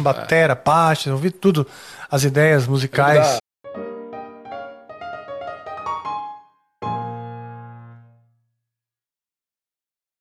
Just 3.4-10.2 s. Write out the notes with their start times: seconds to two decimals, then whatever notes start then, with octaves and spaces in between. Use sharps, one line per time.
3.64 C#5
3.74 G2 G3 A#3 D#5
4.13 D#5 G5
4.45 G5
4.51 C#5 F5
4.89 D#5
5.01 F5
5.13 D#5
5.28 C#5
5.41 F5
5.47 D#5
5.66 D#5 G5
5.77 D#6
5.86 A#5 C#6
6.05 G#5 C6
6.82 A#2 F3 A#3 G#5 C6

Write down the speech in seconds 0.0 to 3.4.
batera, pastas, ouvir tudo, as ideias musicais.